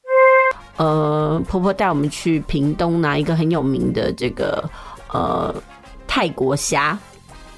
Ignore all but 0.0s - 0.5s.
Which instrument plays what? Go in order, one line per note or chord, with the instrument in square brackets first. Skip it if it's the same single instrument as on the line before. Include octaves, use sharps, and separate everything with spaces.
[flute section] C5